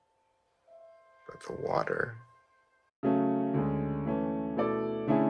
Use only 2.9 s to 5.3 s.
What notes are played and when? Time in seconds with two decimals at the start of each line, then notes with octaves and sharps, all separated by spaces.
3.03 C#3 F#3 A3 C#4
3.54 D2 D3 G#3 C#4
4.06 E3 A3 C#4
4.56 B2 A3 E4 A4 D5
5.07 D3 A3 C#4 E4 G#4